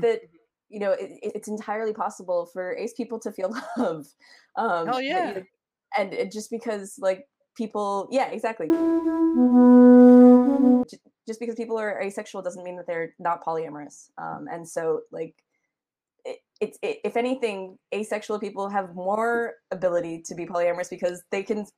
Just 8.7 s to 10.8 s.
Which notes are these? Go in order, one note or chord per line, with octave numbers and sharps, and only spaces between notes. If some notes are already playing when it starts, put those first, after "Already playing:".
Already playing: E4
E4
B3
B3
C#4
B3